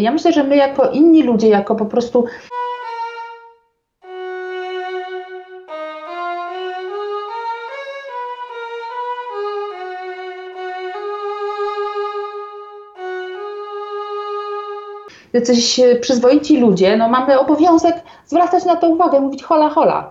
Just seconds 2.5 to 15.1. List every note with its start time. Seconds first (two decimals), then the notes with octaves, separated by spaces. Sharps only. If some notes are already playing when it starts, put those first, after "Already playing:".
Already playing: B4
2.85 A#4
4.06 F#4
5.69 D#4
6.09 F4
6.50 F#4
6.90 G#4
7.31 A#4
7.71 C#5
8.11 B4
8.52 A#4
8.92 B4
9.32 G#4
9.73 F#4
10.55 F#4
10.94 G#4
12.97 F#4
13.38 G#4